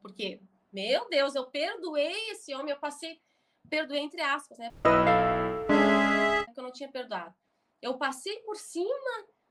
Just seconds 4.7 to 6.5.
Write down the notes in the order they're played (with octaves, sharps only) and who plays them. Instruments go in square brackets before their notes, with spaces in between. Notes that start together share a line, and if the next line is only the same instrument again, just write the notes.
[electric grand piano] B1 E4 E6 [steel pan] B4 D#5
[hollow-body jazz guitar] A4 F5
[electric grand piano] G#3 C#4 [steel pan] D4 [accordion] G#4 E5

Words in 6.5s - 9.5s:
Porque eu não tinha perdoado. Eu passei por cima